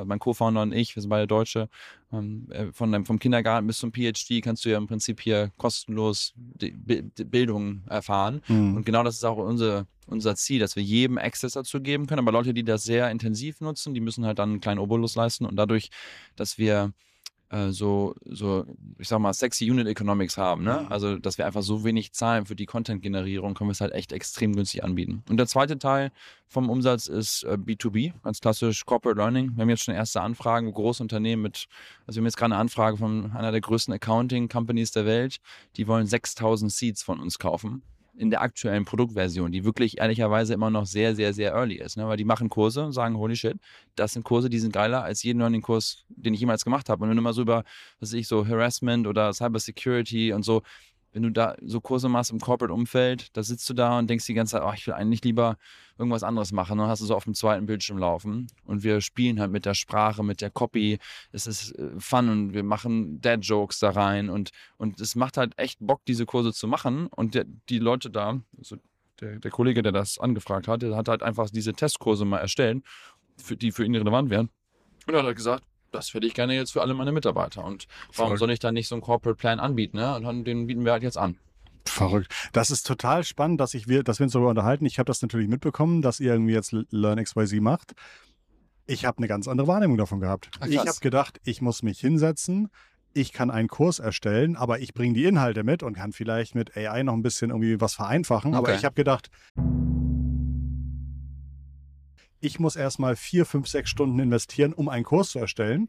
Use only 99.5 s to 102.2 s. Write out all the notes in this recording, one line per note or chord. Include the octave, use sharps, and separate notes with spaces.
C#2 A#2 E3 B3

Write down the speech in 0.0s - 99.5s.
Also mein Co-Founder und ich, wir sind beide Deutsche. Ähm, äh, Von dem, vom Kindergarten bis zum PhD kannst du ja im Prinzip hier kostenlos Bildung erfahren. Mhm. Und genau das ist auch unser, unser Ziel, dass wir jedem Access dazu geben können. Aber Leute, die das sehr intensiv nutzen, die müssen halt dann einen kleinen Obolus leisten. Und dadurch, dass wir äh, so, so, ich sag mal, sexy Unit Economics haben, ne? Mhm. Also, dass wir einfach so wenig zahlen für die Content-Generierung, können wir es halt echt extrem günstig anbieten. Und der zweite Teil vom Umsatz ist äh, B2B, ganz klassisch Corporate Learning. Wir haben jetzt schon erste Anfragen, wo große Unternehmen mit, also wir haben jetzt gerade eine Anfrage von einer der größten Accounting-Companies der Welt, die wollen 6000 Seats von uns kaufen in der aktuellen Produktversion, die wirklich ehrlicherweise immer noch sehr, sehr, sehr early ist. Ne? Weil die machen Kurse und sagen, holy shit, das sind Kurse, die sind geiler als jeden Learning-Kurs, den ich jemals gemacht habe. Und wenn du mal so über, was weiß ich, so Harassment oder Cybersecurity und so, wenn du da so Kurse machst im Corporate-Umfeld, da sitzt du da und denkst die ganze Zeit, oh, ich will eigentlich lieber irgendwas anderes machen. Dann hast du so auf dem zweiten Bildschirm laufen. Und wir spielen halt mit der Sprache, mit der Copy. Es ist äh, fun und wir machen Dad-Jokes da rein. Und, und es macht halt echt Bock, diese Kurse zu machen. Und der, die Leute da, also der, der Kollege, der das angefragt hat, der hat halt einfach diese Testkurse mal erstellt, für, die für ihn relevant wären. Und er hat halt gesagt, das hätte ich gerne jetzt für alle meine Mitarbeiter. Und warum Verrückt. soll ich da nicht so einen Corporate Plan anbieten? Ne? Und dann, den bieten wir halt jetzt an. Verrückt. Das ist total spannend, dass ich wir, dass wir uns darüber unterhalten. Ich habe das natürlich mitbekommen, dass ihr irgendwie jetzt Learn XYZ macht. Ich habe eine ganz andere Wahrnehmung davon gehabt. Ach, ich habe gedacht, ich muss mich hinsetzen, ich kann einen Kurs erstellen, aber ich bringe die Inhalte mit und kann vielleicht mit AI noch ein bisschen irgendwie was vereinfachen. Aber Okay. ich habe gedacht,